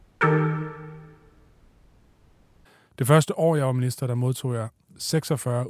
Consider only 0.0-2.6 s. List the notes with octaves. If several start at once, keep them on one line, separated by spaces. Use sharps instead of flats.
D#3 G4 A4 A#4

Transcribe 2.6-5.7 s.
Det første år, jeg var minister, der modtog jeg 46